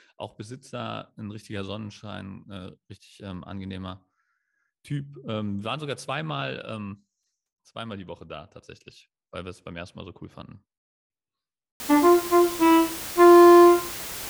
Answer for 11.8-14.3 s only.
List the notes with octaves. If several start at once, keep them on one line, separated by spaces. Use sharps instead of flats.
D4
F4
F4
E4
F4